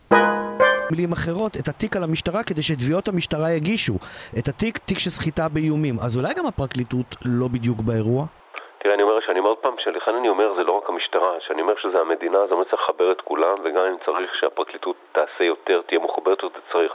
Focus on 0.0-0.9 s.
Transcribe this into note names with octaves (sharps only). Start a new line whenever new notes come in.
G#3 F4 A#4 B4 D#5 G#5
C5 D5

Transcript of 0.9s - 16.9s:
מילים אחרות, את התיק על המשטרה כדי שתביעות המשטרה יגישו את התיק, תיק של סחיטה באיומים. אז אולי גם הפרקליטות לא בדיוק באירוע? תראה, אני אומר שאני אומר עוד פעם, לכן אני אומר זה לא רק המשטרה, שאני אומר שזה המדינה, זה אומר צריך לחבר את כולם, וגם אם צריך שהפרקליטות תעשה יותר, תהיה מחוברת יותר, צריך.